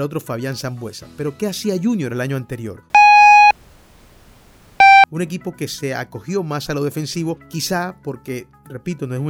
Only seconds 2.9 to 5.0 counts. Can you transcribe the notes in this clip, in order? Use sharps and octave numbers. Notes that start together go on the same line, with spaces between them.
G#5
G5